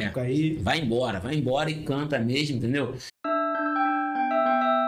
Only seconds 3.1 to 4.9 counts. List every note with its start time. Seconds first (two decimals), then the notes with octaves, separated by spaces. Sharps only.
3.24 D4 E5 E6
3.55 D4 G6
3.66 E6
3.76 G5 G6
3.85 D4
4.15 B3 G5 G6
4.31 E5 E6
4.46 B3 G5 G6
4.61 E5 E6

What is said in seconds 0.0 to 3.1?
época aí. vai embora, vai embora e canta mesmo, entendeu?